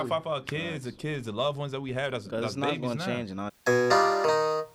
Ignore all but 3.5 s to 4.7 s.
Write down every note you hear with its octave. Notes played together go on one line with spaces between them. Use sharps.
B2 G#5
G3 D4 D#4 F4
D#3 D#4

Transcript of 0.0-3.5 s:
to fight for our kids, the kids, the loved ones that we have. That's that's it's not gonna now. change in our